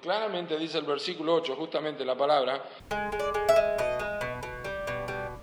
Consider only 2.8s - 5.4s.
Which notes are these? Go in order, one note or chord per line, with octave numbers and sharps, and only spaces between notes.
G#3
G#3
D5
G#3
E5
G#3
B2 D#5
G#3
B2
B2
G3
B2
G3